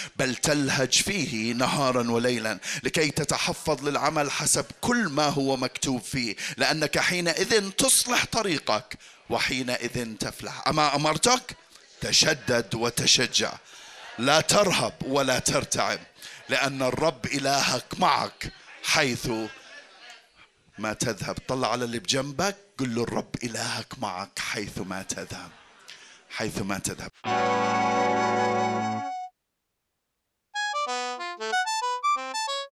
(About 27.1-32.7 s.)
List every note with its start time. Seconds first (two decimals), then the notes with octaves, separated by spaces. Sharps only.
27.27 A2 G3 C#4 F#4 B4 F#5
30.55 G#5
30.74 D5
30.87 B3
31.19 F4
31.40 A3
31.52 F#5
31.66 A5
31.82 B4
32.04 D6
32.17 C4
32.34 A5
32.48 C#5